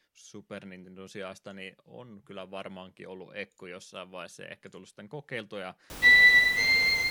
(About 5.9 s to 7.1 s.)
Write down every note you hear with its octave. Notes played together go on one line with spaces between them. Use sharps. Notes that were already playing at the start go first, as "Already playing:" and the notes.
B6
C7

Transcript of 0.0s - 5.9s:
Super Nintendo sijasta, niin on kyllä varmaankin ollut Ekko jossain vaiheessa ehkä tullut sitten kokeiltua ja